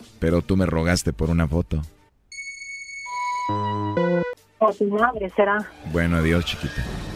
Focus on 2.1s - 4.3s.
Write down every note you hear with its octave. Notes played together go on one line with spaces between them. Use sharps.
C#7
B5
G#2
F3 B4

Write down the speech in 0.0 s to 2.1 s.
Pero tú me rogaste por una foto.